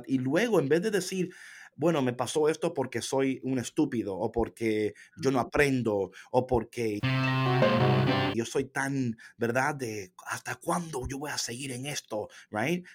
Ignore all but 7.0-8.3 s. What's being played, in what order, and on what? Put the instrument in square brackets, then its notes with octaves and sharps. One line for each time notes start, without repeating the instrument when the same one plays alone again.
[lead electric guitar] C3
[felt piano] A#6 E7
F#4
[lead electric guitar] A#2 G#3 [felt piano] C5
[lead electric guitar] C2 [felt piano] G#2 F#4
[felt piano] C3 C4 [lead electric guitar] D4 G4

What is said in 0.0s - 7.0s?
Y luego en vez de decir, bueno, me pasó esto porque soy un estúpido o porque yo no aprendo o porque